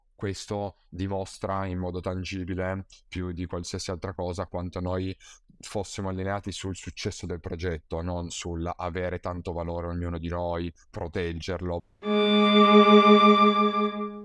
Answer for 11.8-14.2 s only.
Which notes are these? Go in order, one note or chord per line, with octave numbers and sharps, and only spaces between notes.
G#3 D6